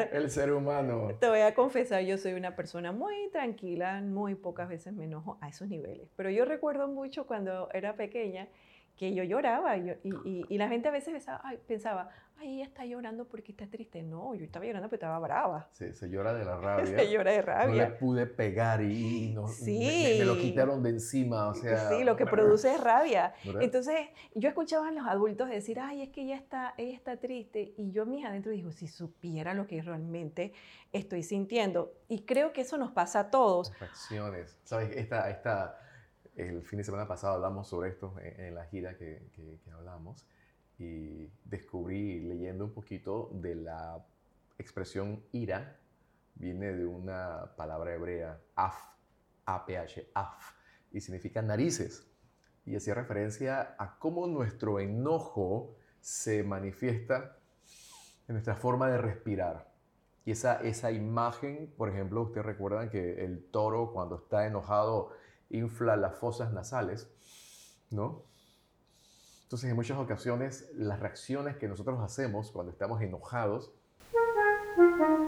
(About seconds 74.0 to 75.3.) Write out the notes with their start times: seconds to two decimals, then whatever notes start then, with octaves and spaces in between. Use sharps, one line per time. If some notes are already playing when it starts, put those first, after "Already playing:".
74.13 A#4
74.34 G#4
74.77 F4
74.98 D#4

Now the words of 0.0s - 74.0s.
El ser, el ser humano. Te voy a confesar, yo soy una persona muy tranquila, muy pocas veces me enojo a esos niveles. Pero yo recuerdo mucho cuando era pequeña que yo lloraba y, y, y, la gente a veces pensaba, ay, pensaba, ay, ella está llorando porque está triste. No, yo estaba llorando porque estaba brava. Sí, se llora de la rabia. se llora de rabia. No le pude pegar y, no, sí. me, me, lo quitaron de encima, o sea... Sí, lo que produce es rabia. ¿verdad? Entonces, yo escuchaba a los adultos decir, ay, es que ella está, ella está triste. Y yo mis adentro digo, si supiera lo que realmente estoy sintiendo. Y creo que eso nos pasa a todos. Las reacciones. ¿Sabes? Esta... esta el fin de semana pasado hablamos sobre esto en, en la gira que, que, que, hablamos y descubrí leyendo un poquito de la expresión ira, viene de una palabra hebrea, af, A-P-H, af, y significa narices. Y hacía referencia a cómo nuestro enojo se manifiesta en nuestra forma de respirar. Y esa, esa imagen, por ejemplo, ustedes recuerdan que el toro cuando está enojado infla las fosas nasales, ¿no? Entonces, en muchas ocasiones, las reacciones que nosotros hacemos cuando estamos enojados,